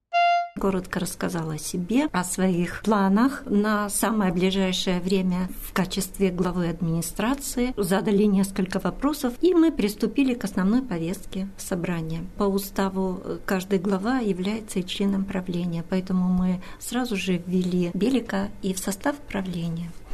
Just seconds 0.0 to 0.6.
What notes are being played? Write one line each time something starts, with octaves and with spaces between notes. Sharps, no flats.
F5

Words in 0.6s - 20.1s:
коротко рассказал о себе, о своих планах на самое ближайшее время в качестве главы администрации. Задали несколько вопросов, и мы приступили к основной повестке собрания. По уставу э, каждая глава является членом правления, поэтому мы сразу же ввели Белика и в состав правления.